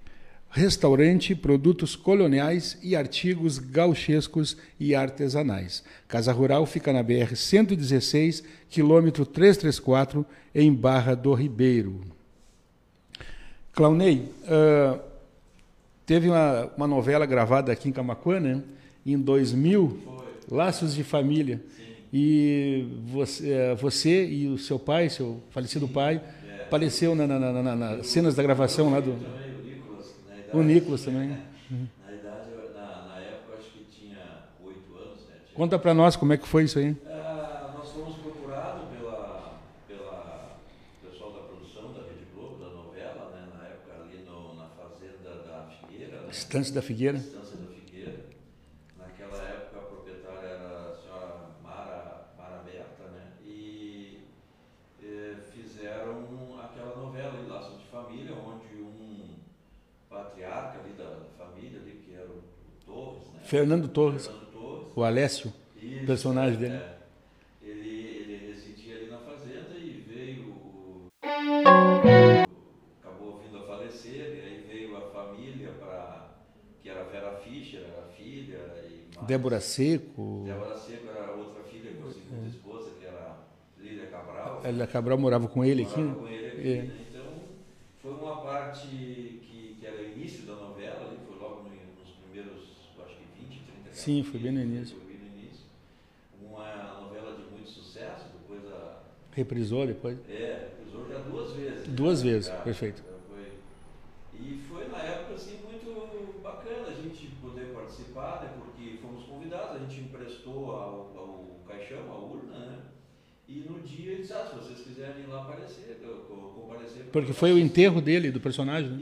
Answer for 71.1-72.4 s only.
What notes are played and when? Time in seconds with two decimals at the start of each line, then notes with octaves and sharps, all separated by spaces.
71.24 D4
71.66 F#3 C4 C#5
72.04 A#2 F3 A3 E4 F#4 B4